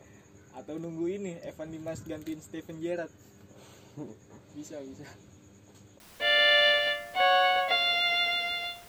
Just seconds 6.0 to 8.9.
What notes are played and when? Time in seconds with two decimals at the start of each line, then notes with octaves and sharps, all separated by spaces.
6.21 D5 F5
7.15 C#5 F#5
7.69 F5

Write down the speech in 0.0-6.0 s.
atau nunggu ini Evan Dimas gantiin Steven Gerrard bisa bisa